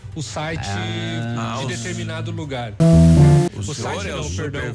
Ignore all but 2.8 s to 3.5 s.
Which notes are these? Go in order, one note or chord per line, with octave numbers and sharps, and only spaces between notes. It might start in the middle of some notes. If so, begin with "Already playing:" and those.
Already playing: E3
E2
D3 F3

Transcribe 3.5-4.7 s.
O, senhor site é o não, super perdão.